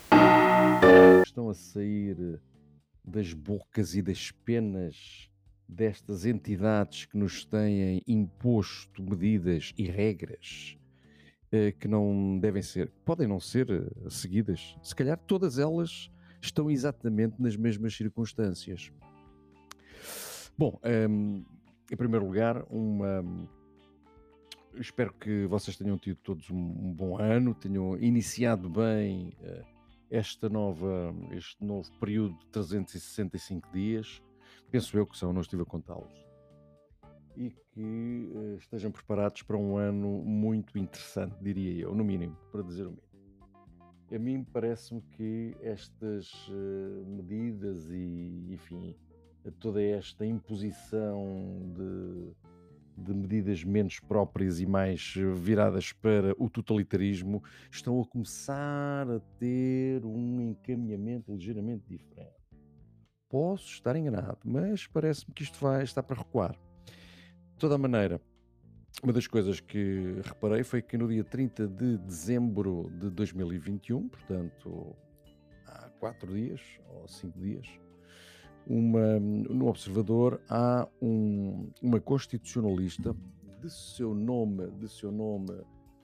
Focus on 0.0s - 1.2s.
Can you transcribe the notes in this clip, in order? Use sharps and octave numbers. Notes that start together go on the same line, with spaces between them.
B1 D#4 A5
F#2 D5 A6